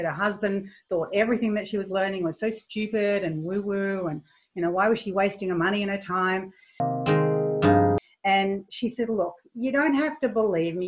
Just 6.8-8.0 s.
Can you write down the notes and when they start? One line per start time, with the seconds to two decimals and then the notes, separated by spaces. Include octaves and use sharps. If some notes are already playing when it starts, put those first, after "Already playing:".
Already playing: C3 D#3 A#3
7.06 D#3 G#3 C4
7.62 G2 F3 G#3 D#4